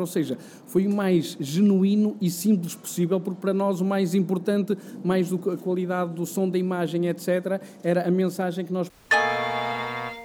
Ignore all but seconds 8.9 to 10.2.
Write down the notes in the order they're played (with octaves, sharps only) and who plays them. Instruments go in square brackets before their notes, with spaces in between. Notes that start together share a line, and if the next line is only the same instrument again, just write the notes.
[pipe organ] B2 [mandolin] A3 D#5 G#5 [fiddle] A#3 F5 [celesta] A6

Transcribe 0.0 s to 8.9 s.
Ou seja, foi o mais genuíno e simples possível, porque para nós o mais importante, mais do que a qualidade do som, da imagem, etc., era a mensagem que nós